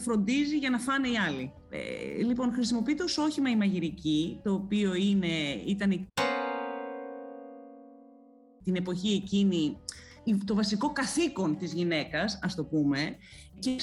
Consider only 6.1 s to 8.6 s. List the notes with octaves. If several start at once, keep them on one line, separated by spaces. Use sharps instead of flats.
A#3 B3 C#4 B4 C5